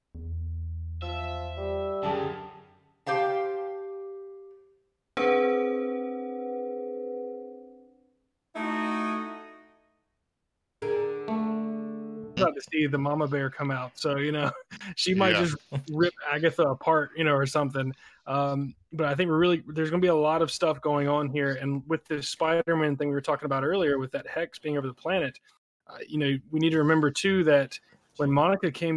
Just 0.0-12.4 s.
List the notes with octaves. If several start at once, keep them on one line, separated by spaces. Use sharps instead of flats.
E2
F3 E5
G3
F#2 D3 G4 G#4 A5
G4 C5 F5 A5
C4 D4 G#4 B4 C5 F#5
A3 D#4 E4 F#4 D#5
D3 G#4 A#4
A3